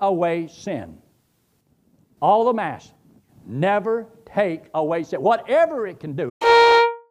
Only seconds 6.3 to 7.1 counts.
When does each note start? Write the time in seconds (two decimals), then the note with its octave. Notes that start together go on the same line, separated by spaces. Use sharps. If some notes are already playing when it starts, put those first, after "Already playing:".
6.44 A#4